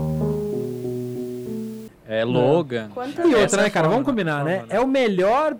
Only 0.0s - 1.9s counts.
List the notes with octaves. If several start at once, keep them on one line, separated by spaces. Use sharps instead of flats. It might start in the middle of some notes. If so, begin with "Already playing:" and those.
Already playing: D#2
G#3
B2
B2
B2
A3